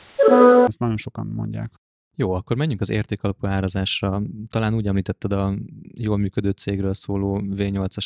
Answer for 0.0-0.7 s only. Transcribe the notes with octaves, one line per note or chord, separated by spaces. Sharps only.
C#5
A4
B3